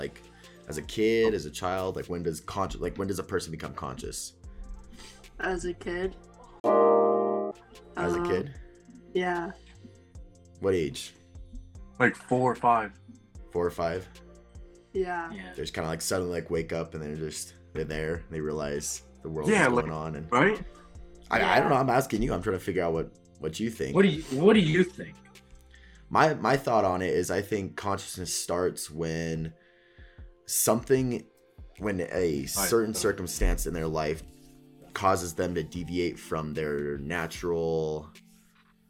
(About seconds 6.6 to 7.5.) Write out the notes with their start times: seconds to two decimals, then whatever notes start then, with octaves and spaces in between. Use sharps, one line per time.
6.64 A#2 G#3 D#4 G4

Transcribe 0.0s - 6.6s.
Like as a kid, as a child, like when does conscious like when does a person become conscious? As a kid.